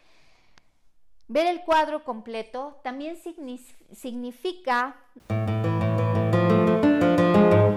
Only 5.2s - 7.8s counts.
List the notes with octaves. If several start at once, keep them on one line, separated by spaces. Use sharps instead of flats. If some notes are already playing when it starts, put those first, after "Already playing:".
A2
A2
E3
A2
E3
A2
F3
A3
A3
D4
F3
F3
G#3
G#2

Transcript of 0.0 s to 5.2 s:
Ver el cuadro completo también significa